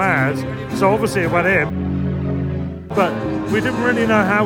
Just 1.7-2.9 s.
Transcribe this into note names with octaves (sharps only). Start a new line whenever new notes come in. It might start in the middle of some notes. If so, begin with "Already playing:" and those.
Already playing: E2 C#3 F#3
D#5
D#5
E5